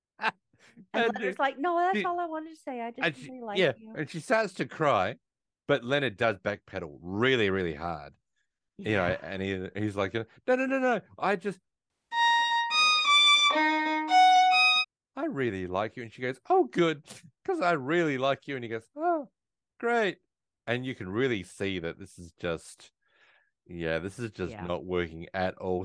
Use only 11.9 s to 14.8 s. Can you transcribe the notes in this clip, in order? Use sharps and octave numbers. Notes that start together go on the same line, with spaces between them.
A#5
D#6
D6
D#4
F#5
D#6